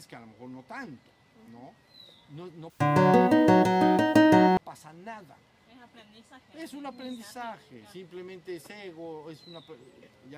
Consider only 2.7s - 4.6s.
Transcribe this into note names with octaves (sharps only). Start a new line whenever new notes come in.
D3
F#3
B3
D#4
F#3
F#3
D#4
D#4
D#4
F#3